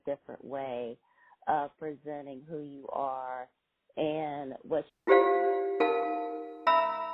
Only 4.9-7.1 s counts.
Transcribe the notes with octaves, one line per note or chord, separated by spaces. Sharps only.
E4 F4 G4 C5 D5 F5
D#4 A#4 F5 A5
E5 A#5 B5 E6